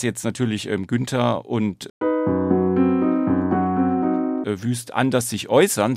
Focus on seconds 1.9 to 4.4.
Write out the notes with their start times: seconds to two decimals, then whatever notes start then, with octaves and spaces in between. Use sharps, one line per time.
2.01 D#4 B4
2.27 F#2
2.51 F#3
2.76 C4
3.01 D#4
3.27 F#2
3.51 F#3 F#4
3.77 C4
4.02 D#4